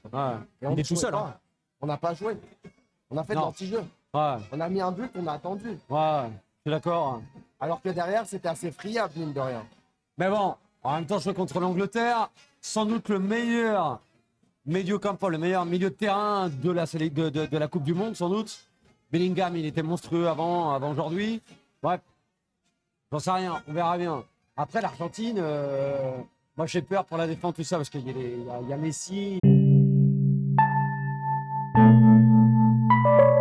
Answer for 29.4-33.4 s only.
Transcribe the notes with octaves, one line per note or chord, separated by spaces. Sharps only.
C#3 G3
A5
B2 A3 A5
B5
D5
C#5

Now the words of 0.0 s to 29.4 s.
Ouais, et on il est tout seul, hein. On n'a pas joué. On a fait Non. de l'anti-jeu. ouais, On a mis un but, on a attendu. ouais, je suis d'accord. Alors que derrière, c'était assez friable, mine de rien. Mais bon, en même temps, jouer contre l'Angleterre, sans doute le meilleur milieu campo, le meilleur milieu de terrain de la, Coupe du Monde, sans doute. Bellingham, il était monstrueux avant, avant aujourd'hui. Bref, j'en sais rien, on verra bien. Après, l'Argentine, euh, moi j'ai peur pour la défense, tout ça, parce qu'il y, y a Messi, il